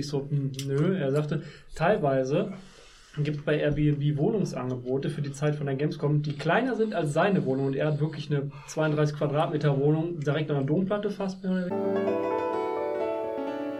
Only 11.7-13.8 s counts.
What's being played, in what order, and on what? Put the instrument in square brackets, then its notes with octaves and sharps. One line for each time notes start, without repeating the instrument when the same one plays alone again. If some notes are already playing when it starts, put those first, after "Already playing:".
Already playing: [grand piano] A2 G3 D4 [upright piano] G4 A4
[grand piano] G3
[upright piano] C#5
[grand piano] E4 [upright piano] B4
[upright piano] B4
[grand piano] A4
[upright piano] B4
[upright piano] F#4 [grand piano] A4
[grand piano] D5
[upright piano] F#4
[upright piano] E4 [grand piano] A4
[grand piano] C#5
[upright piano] C#4
[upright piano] D4 [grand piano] C#5